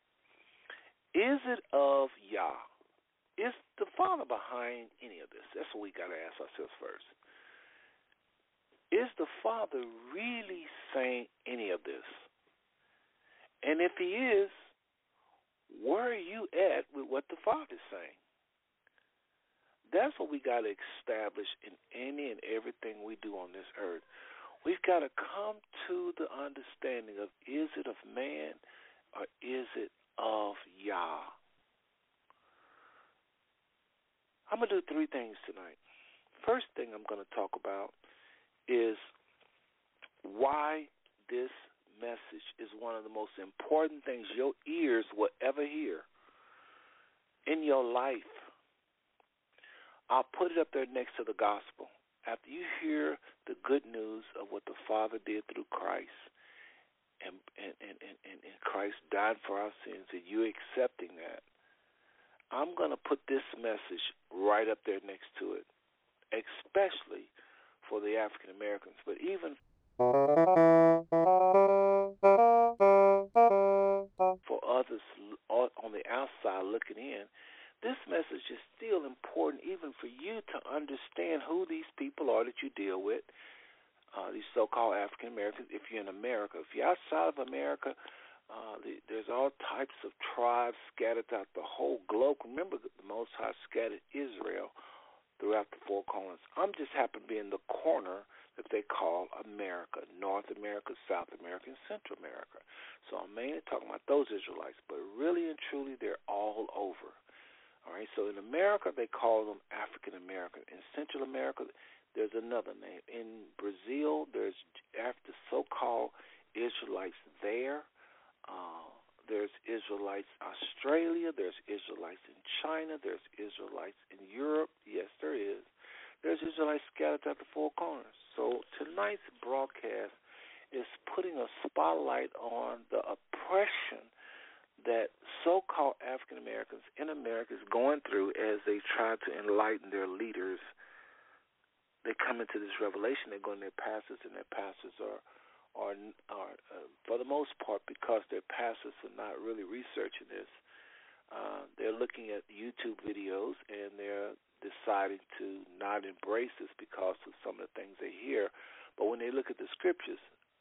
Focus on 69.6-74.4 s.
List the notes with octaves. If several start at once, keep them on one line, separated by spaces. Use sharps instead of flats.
B2
C#3
D3
E3
F#3
E3
E3
F#3
F#3
G3
G3
G3
A#3
G3
A#3
G3
F#3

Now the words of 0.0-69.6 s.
Is it of Yah is the Father behind any of this? That's what we got to ask ourselves first. Is the Father really saying any of this? And if he is, where are you at with what the Father is saying? That's what we got to establish in any and everything we do on this earth. We've got to come to the understanding of is it of man or is it of Yah? I'm going to do three things tonight. First thing I'm going to talk about is why this message is one of the most important things your ears will ever hear in your life. I'll put it up there next to the gospel. After you hear the good news of what the Father did through Christ, and and and and, and Christ died for our sins, and you accepting that, I'm going to put this message right up there next to it, especially for the African Americans, but even